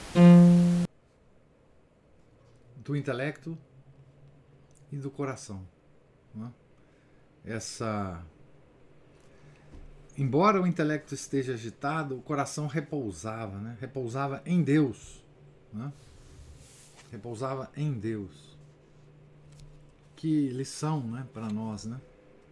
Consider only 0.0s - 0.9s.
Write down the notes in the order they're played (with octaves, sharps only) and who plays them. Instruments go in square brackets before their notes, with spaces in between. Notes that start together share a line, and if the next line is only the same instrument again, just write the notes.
[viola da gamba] F3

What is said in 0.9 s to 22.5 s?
do intelecto e do coração. Né? Essa. Embora o intelecto esteja agitado, o coração repousava, né? repousava em Deus. Né? Repousava em Deus. Que lição né, para nós, né?